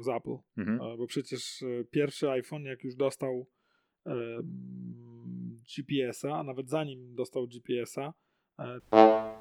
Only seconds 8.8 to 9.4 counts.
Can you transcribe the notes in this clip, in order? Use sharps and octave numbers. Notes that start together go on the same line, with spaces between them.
A2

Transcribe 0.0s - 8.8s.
z Apple. Mhm. E, Bo przecież e, pierwszy iPhone, jak już dostał GPS-a, a nawet zanim dostał GPS-a, e,